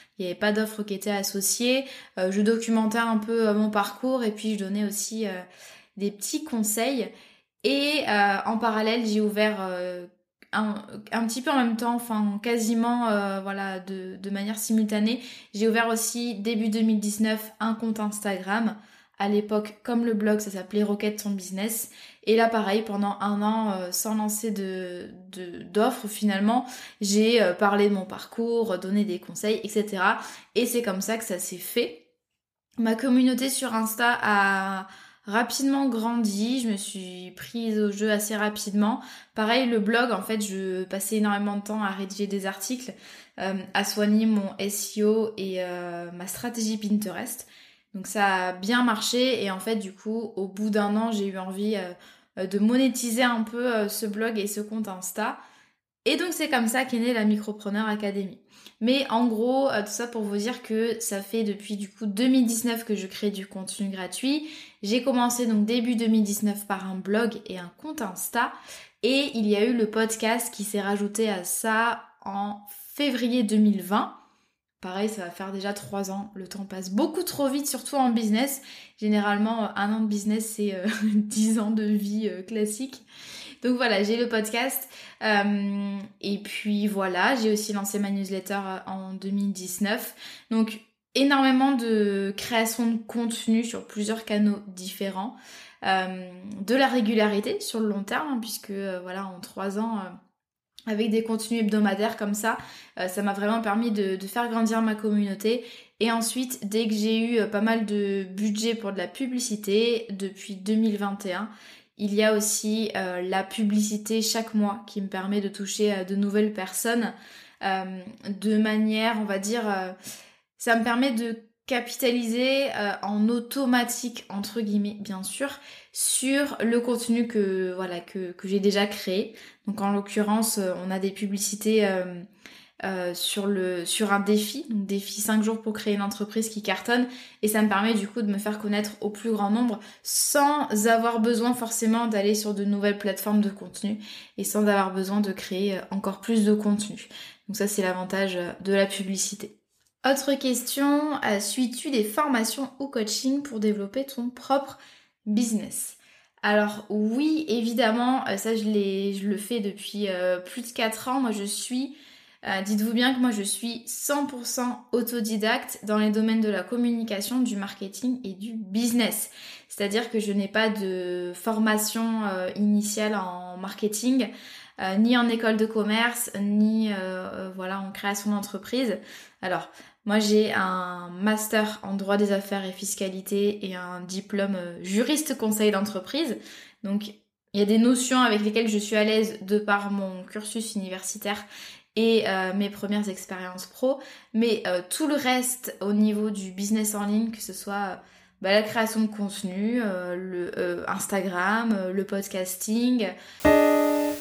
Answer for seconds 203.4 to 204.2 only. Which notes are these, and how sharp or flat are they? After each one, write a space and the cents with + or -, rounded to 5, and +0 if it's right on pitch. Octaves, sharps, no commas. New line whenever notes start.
D4 +0 G#4 +0 D#5 +0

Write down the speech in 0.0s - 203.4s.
Il n'y avait pas d'offre qui était associée. je documentais un peu mon parcours et puis je donnais aussi des petits conseils. Et en parallèle j'ai ouvert un, un, petit peu en même temps, enfin quasiment euh, voilà de, de, manière simultanée. J'ai ouvert aussi début 2019 un compte Instagram. À l'époque, comme le blog, ça s'appelait Rocket Ton Business. Et là, pareil, pendant un an, euh, sans lancer de d'offres, finalement, j'ai euh, parlé de mon parcours, donné des conseils, etc. Et c'est comme ça que ça s'est fait. Ma communauté sur Insta a rapidement grandi, je me suis prise au jeu assez rapidement. Pareil, le blog, en fait, je passais énormément de temps à rédiger des articles, euh, à soigner mon SEO et euh, ma stratégie Pinterest. Donc ça a bien marché et en fait, du coup, au bout d'un an, j'ai eu envie euh, de monétiser un peu ce blog et ce compte Insta. Et donc c'est comme ça qu'est née la Micropreneur Academy. Mais en gros, tout ça pour vous dire que ça fait depuis du coup 2019 que je crée du contenu gratuit. J'ai commencé donc début 2019 par un blog et un compte Insta. Et il y a eu le podcast qui s'est rajouté à ça en février 2020. Pareil, ça va faire déjà trois ans. Le temps passe beaucoup trop vite, surtout en business. Généralement, un an de business, c'est euh, dix ans de vie euh, classique. Donc voilà, j'ai le podcast. Euh, et puis voilà, j'ai aussi lancé ma newsletter en 2019. Donc énormément de création de contenu sur plusieurs canaux différents. de la régularité sur le long terme, hein, puisque voilà, en trois ans avec des contenus hebdomadaires comme ça, euh, ça m'a vraiment permis de, faire grandir ma communauté. Et ensuite, dès que j'ai eu euh, pas mal de budget pour de la publicité, depuis 2021, il y a aussi euh, la publicité chaque mois qui me permet de toucher de nouvelles personnes de manière, on va dire, ça me permet de capitaliser en automatique entre guillemets bien sûr sur le contenu que voilà que, que j'ai déjà créé. Donc en l'occurrence, euh, on a des publicités euh, euh, sur le sur un défi, donc défi 5 jours pour créer une entreprise qui cartonne et ça me permet du coup de me faire connaître au plus grand nombre sans avoir besoin forcément d'aller sur de nouvelles plateformes de contenu et sans avoir besoin de créer encore plus de contenu. Donc ça c'est l'avantage de la publicité. Autre question, suis-tu des formations ou coaching pour développer ton propre business? Alors oui, évidemment, euh, ça je, je le fais depuis euh, plus de 4 ans. Moi je suis, euh, dites-vous bien que moi je suis 100% autodidacte dans les domaines de la communication, du marketing et du business. C'est-à-dire que je n'ai pas de formation initiale en marketing. ni en école de commerce, ni voilà en création d'entreprise. Alors, moi, j'ai un master en droit des affaires et fiscalité et un diplôme euh, juriste conseil d'entreprise. Donc, il y a des notions avec lesquelles je suis à l'aise de par mon cursus universitaire et euh, mes premières expériences pro. Mais euh, tout le reste au niveau du business en ligne, que ce soit bah, la création de contenu, le Instagram, le podcasting,